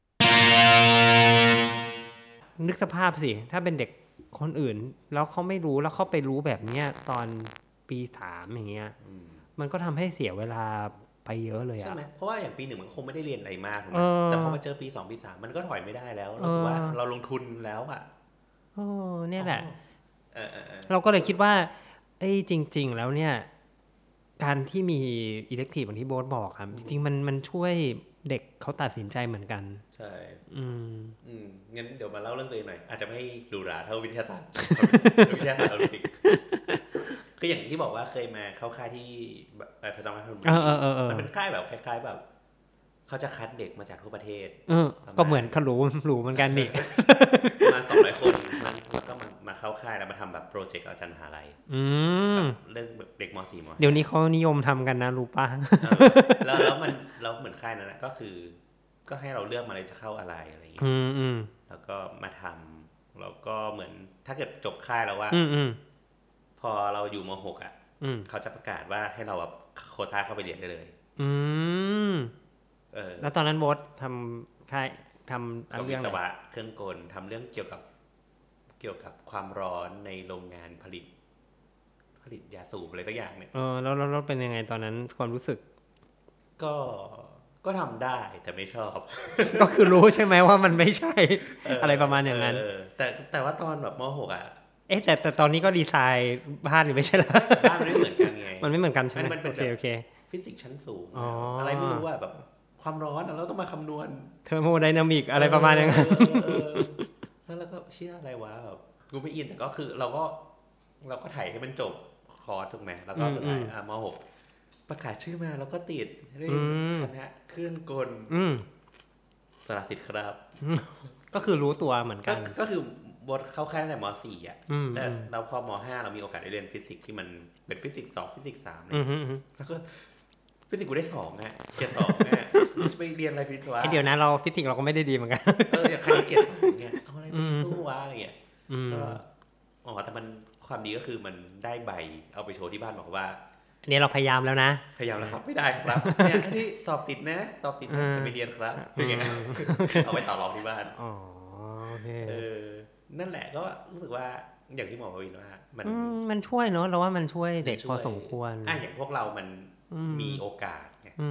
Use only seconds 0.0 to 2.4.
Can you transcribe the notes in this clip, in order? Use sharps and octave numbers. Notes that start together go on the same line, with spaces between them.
A#3 F4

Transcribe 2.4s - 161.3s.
นึกสภาพสิ ถ้าเป็นเด็กคนอื่นแล้วเขาไม่รู้แล้วเขาไปรู้แบบเนี้ยตอนปีสามอย่างเงี้ยอืมมันก็ทำให้เสียเวลาไปเยอะเลยใช่อะไหมเพราะว่าอย่างปีหนึ่งมันคงไม่ได้เรียนอะไรมากถูกไหมเออแต่พอมาเจอปีสองปีสามมันก็ถอยไม่ได้แล้วรู้สึกว่าเออเราลงทุนแล้วอะโอ้เนี่ยแหละเออเออเออเราก็เลยคิดว่าเอ้ยจริง ๆ แล้วเนี่ยการที่มีอิเล็กทีฟอย่างที่โบ๊ทบอกครับ จริงๆมันมันช่วยเด็กเขาตัดสินใจเหมือนกันใช่อืมอืมงั้นเดี๋ยวมาเล่าเรื่องตัวเองหน่อย อาจจะไม่หรูหราเท่าวิทยาศาสตร์วิทยาศาสตร์โอลิมปิกคืออย่างที่บอกว่าเคยมาเข้าค่ายที่แบบเอ่อพระจอมพระทุนเออเออเออเออมันเป็นค่ายแบบคล้าย ๆแบบเขาจะคัดเด็กมาจากทั่วประเทศเออก็เหมือนขลุหรูเหมือนกันนี่ประมาณสองร้อยคนมันก็มามาเข้าค่ายแล้วมาทำแบบโปรเจกต์อาจารย์มหาลัยอื มเรื่องแบบเด็กม .4 ม .5 เดี๋ยวนี้เขานิยมทำกันนะรู้ป่ะ เออแล้วแล้วมันแล้วเหมือนค่ายนั้นนะก็คือก็ให้เราเลือกมาเลยจะเข้าอะไรอะไรอย่างเงี้ยอืมอืมแล้วก็มาทำแล้วก็เหมือนถ้าเกิดจบค่ายแล้วว่าอืมอืมพอเราอยู่มหกอะอืมเขาจะประกาศว่าให้เราแบบโควต้าเข้าไปเรียนได้เลยอืมเออ แล้วตอนนั้นโบททำค่ายทำกับเรื่วิองศอะไรวะเครื่องกลทำเรื่องเกี่ยวกับเกี่ยวกับความร้อนในโรงงานผลิตผลิตยาสูบอะไรสักอย่างเนี่ยเออแล้วแล้วแล้วเป็นยังไงตอนนั้นความรู้สึกก็ก็ทำได้แต่ไม่ชอบก็คือรู้ใช่ไหมว่ามันไม่ใช่อะไรประมาณอย่างนั้นเออแต่แต่ว่าตอนแบบมหกอะเอ๊ะแต่แต่ตอนนี้ก็ดีไซน์บ้านหรือไม่ใช่เหรอบ้านมันไม่เหมือนกันไงมันไม่เหมือนกันใช่ไหมมันเป็นโอเคแบบโอเคฟิสิกส์ชั้นสูงอ๋อออะไรไม่รู้อะแบบความร้อนอะเราต้องมาคำนวณเทอร์โมไดนามิกอะไรประมาณอย่างนั้นเออเออเออแล้วเราก็เชื่ออะไรวะแบบกูไม่อินแต่ก็คือเราก็เราก็ถ่ายให้มันจบคอร์สถูกไหมแล้วก็สุดท้ายอืมอะมหกประกาศชื่อมาแล้วก็ติดเรียอืนมคณะเครื่องกลอืมสารสิทธิ์ครับก็คือรู้ตัวเหมือนก็กัน ก็คือบทเข้าค่ายตั้งแต่มสี่อะอืมแต่อืมเราพอมห้าเรามีโอกาสได้เรียนฟิสิกส์ที่มันเป็นฟิสิกส์สองฟิสิกส์สามอืมอืมอืมแล้วก็ฟิสิกส์กูได้สองอะเกียรติสองอะจะไปเรียนอะไรฟิสิกส์วะไอเดี๋ยวนะเราฟิสิกส์เราก็ไม่ได้ดีเหมือนกันเอออย่างคณิตเกียรติสองเนี่ยเอาอะไรมาสู้วะอะไรเงี้ยอืมก็อ๋อแต่มันความดีก็คือมันได้ใบเอาไปโชว์ที่บ้านบอกว่าอันนี้เราพยายามแล้วนะ พยายามแล้วครับ ไม่ได้ครับเนี่ยอันนี้สอบติดนะ สอบติดนะแต่ไม่เรียนครับอย่างเงี้ยเอาไปต่อรองที่บ้านอ๋อโอเคเออนั่นแหละก็รู้สึกว่าอย่างที่หมอประวินว่า มันอืมมันช่วยเนอะเราว่ามันช่วยเด็กช่พวอยสมควรอะอย่างพวกเรามันอืมมีโอกาสไงอืม